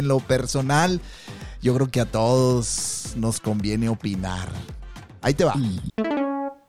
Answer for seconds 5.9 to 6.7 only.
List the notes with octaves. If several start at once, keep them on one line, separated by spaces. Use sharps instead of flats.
A3
E4
D4
C#4